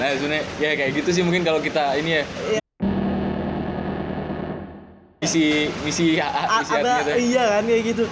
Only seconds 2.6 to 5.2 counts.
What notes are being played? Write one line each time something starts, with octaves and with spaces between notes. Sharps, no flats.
F1 D#2 G3